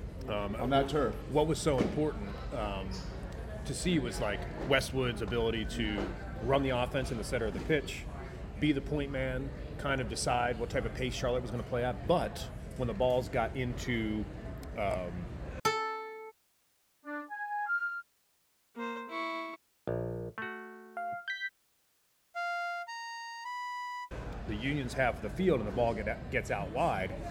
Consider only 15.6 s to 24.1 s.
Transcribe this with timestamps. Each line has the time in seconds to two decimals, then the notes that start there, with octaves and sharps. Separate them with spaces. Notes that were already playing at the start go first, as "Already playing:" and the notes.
15.65 A4
17.05 D4
17.30 G#5
17.66 F6
18.76 A#3 C5
19.09 E4 C#6
19.87 A#1
20.38 A3 F#4
20.97 F5
21.28 G6 B6
22.35 F5
22.88 A#5
23.45 B5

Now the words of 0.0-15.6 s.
Um, on that turf. what was so important um, to see was like Westwood's ability to run the offense in the center of the pitch, be the point man, kind of decide what type of pace Charlotte was going to play at. But when the balls got into um,